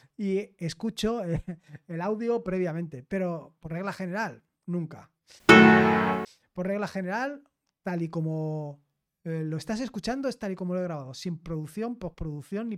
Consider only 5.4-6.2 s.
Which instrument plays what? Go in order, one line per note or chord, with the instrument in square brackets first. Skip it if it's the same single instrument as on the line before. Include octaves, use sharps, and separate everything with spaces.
[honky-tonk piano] F#2 A2 D#3 [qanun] F#4 A4